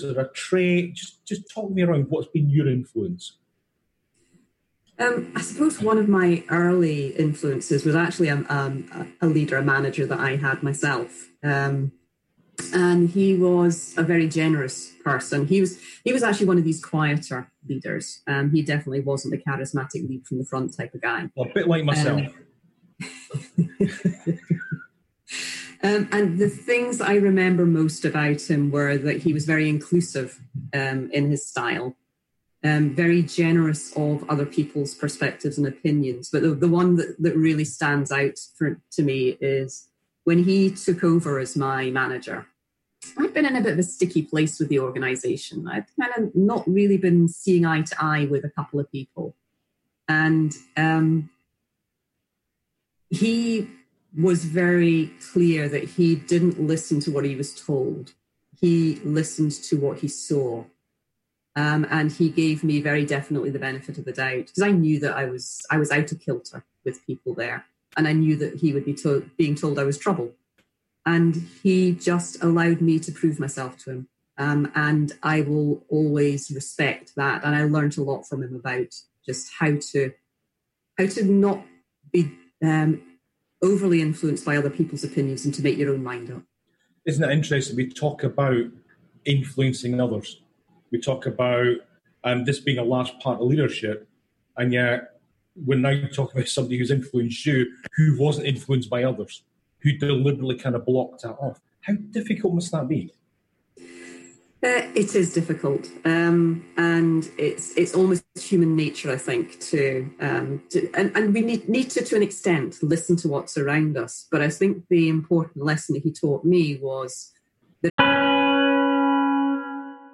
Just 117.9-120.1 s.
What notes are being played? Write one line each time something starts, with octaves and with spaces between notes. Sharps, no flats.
C#4 B4